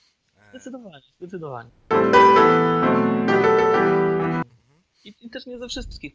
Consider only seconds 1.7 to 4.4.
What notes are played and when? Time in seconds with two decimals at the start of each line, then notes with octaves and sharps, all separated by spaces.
1.91 A2 G3 C4 A4
2.13 G4 B4
2.36 E3 B3 A4
2.82 B2 F#3 A3 C4
3.28 B2 F#3 B3 G4
3.44 A4
3.59 A4
3.73 E3 G3 B3 G4
4.19 E3 B3